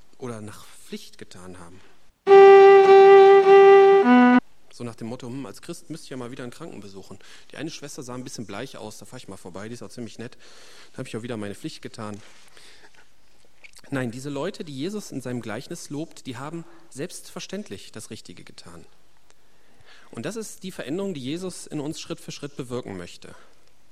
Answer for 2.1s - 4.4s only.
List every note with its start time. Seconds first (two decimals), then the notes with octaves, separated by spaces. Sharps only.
2.28 G4
2.87 G4
3.46 G4
4.05 B3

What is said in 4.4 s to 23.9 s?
So nach dem Motto, hm, als Christ müsst ihr mal wieder einen Kranken besuchen. Die eine Schwester sah ein bisschen bleich aus, da fahre ich mal vorbei, die ist auch ziemlich nett. Da habe ich auch wieder meine Pflicht getan. Nein, diese Leute, die Jesus in seinem Gleichnis lobt, die haben selbstverständlich das Richtige getan. Und das ist die Veränderung, die Jesus in uns Schritt für Schritt bewirken möchte.